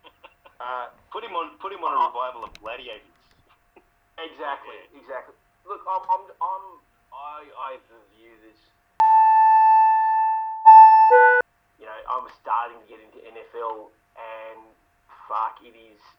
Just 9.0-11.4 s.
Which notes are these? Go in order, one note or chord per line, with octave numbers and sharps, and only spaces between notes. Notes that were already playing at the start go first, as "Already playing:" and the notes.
Already playing: A5
A5
B4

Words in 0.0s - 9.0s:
uh, Put him on. Put him on a revival of Gladiators. Exactly, exactly. Look, I'm, I'm, I'm I, I view this.